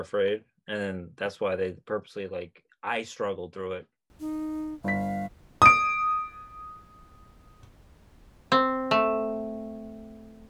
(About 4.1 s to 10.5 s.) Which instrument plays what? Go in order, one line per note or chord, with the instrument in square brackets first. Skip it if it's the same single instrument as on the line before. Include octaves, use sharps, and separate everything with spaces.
[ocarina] D#4
[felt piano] G1 B6 [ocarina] F5
[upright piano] D#6 D7
[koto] C4
A3